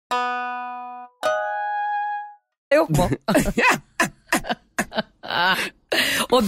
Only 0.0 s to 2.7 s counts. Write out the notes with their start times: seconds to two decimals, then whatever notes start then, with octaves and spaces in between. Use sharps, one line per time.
0.11 B3
1.23 D#5 F#5 G#5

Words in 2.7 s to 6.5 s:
yok mu? o